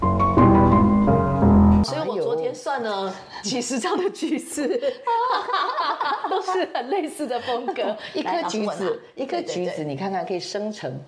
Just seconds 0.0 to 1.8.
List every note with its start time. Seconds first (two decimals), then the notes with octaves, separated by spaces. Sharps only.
0.02 F#1 C6
0.20 C#6
0.37 E2 B2 G3 C6
0.55 B5
0.72 G#1 C6
1.07 F#2 C#3
1.42 E1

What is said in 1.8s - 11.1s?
所以我昨天算了几十张的橘子，都是很类似的风格。一颗橘子，一颗橘子，你看看可以生成